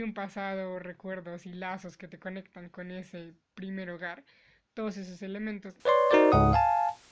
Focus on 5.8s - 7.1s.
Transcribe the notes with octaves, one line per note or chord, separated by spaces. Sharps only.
B4 C#5 D5 C6
D#4 F#4 A#4 C5 D5
C#2 G#2 F#5 D#6
F5 G#5 A5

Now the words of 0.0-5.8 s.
de un pasado, recuerdos y lazos que te conectan con ese primer hogar, todos esos elementos